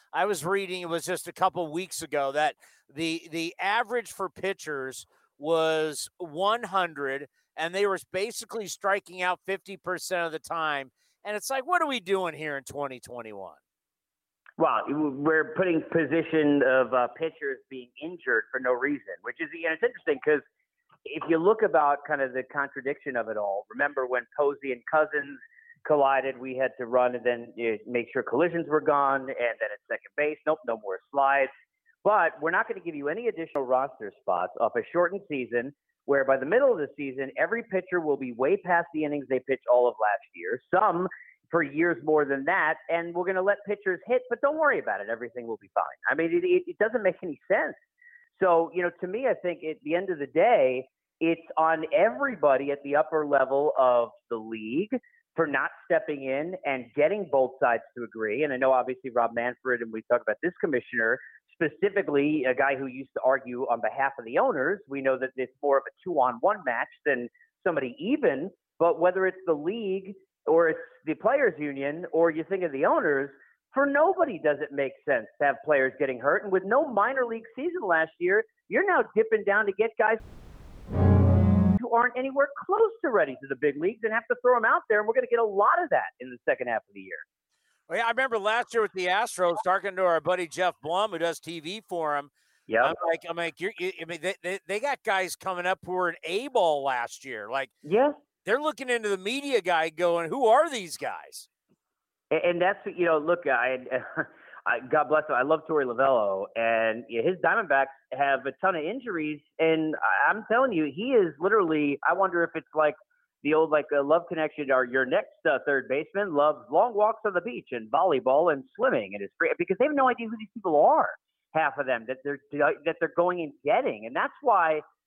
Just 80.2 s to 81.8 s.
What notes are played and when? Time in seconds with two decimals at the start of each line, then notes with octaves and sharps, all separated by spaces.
80.89 F#1 B2 D3 G3 G#3 C#4
81.23 F3 F#3 G#3